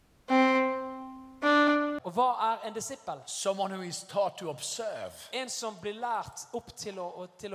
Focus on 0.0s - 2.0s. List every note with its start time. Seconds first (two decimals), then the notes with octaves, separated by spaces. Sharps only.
0.30 C4
1.43 D4